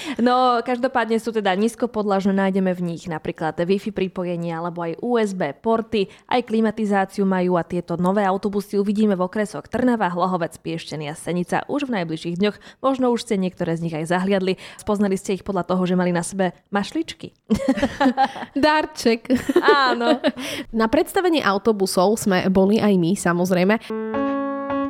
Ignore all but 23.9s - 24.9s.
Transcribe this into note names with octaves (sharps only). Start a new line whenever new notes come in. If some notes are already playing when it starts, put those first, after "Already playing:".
Already playing: A3
C#4
C#4